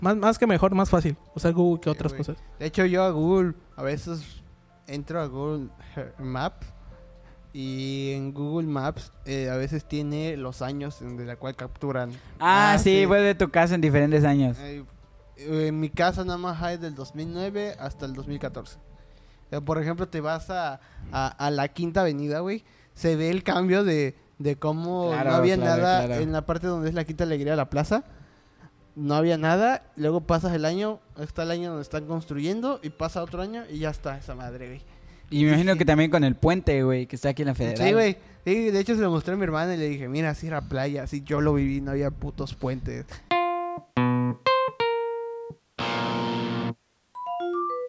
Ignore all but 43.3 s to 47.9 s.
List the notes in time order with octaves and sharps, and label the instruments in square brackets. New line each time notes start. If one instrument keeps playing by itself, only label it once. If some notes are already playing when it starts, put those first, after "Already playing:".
[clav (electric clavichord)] F4
B2
C5
A#4
[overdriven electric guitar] B1 A#2
[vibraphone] B5
F5
F4
D6
B4